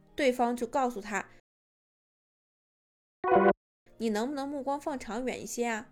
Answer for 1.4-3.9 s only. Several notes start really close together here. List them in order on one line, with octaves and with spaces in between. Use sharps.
F#4 B4 F4 G3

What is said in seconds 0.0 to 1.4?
对方就告诉她。